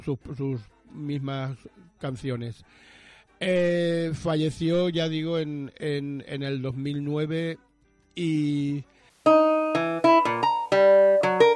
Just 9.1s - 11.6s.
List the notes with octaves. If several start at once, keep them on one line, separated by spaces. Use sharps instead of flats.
D#4
E3
E4
A#2
A#5
G3
F#3
A#4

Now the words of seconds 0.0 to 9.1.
sus, sus mismas canciones. Eh, falleció, ya digo, en, en, en el 2009 y